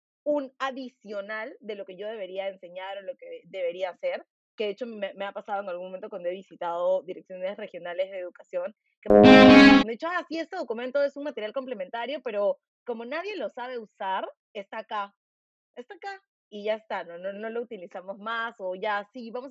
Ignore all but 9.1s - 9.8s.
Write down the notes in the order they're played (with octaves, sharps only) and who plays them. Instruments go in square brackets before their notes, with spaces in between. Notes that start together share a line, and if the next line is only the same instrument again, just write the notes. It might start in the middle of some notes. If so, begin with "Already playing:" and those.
Already playing: [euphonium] G#2
[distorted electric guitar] C4
C#4